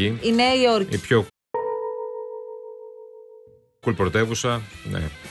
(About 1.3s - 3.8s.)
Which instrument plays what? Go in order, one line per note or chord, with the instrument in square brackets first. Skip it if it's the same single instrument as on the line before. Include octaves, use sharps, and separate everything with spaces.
[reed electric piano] A4 B4 A#5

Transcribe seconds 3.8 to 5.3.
cool πρωτεύουσα. Ναι.